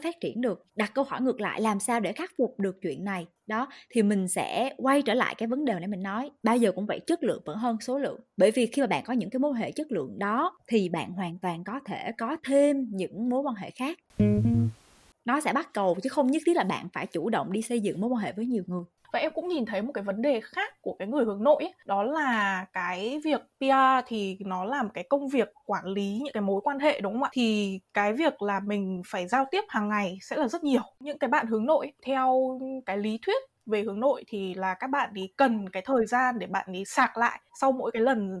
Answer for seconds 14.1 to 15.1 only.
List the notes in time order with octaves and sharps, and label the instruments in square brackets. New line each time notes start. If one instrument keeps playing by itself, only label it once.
[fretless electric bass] A2 G#3
A2
A#3
A2